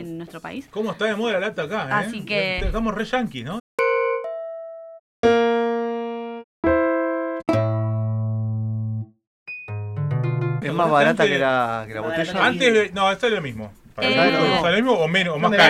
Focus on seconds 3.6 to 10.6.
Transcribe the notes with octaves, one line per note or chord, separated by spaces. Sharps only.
A#4 C5 C6 F#6 C#7 D7
E5
A#3
E4 C5
A2 E4
D#7
G#2
D3
B2
F4
F4